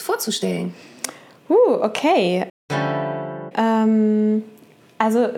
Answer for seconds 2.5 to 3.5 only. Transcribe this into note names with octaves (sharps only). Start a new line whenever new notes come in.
D3 F3 G3 A3 C#4 E4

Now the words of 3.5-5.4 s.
Ähm, also,